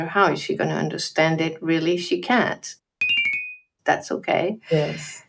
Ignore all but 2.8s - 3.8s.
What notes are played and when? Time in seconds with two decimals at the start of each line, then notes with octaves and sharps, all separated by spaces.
3.01 D#7
3.09 F7
3.17 D7
3.25 C#7
3.33 D#7